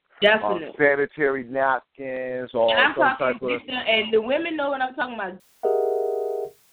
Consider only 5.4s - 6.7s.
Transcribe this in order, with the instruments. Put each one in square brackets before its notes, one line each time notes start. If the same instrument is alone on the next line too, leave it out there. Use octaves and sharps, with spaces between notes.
[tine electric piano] G4 G#4 A#4 D#5 E5 F#5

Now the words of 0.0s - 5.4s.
Definitely. uh, sanitary napkins or And I'm some talking, type of. get them, and the women know what I'm talking about.